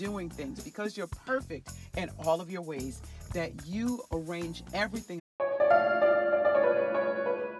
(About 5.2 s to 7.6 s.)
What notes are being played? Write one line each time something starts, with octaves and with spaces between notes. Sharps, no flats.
C#5
D5
F5
D5
D5
D5
C#5
B4
C#5
B4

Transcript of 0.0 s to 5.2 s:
doing things, because you're perfect in all of your ways, that you arrange everything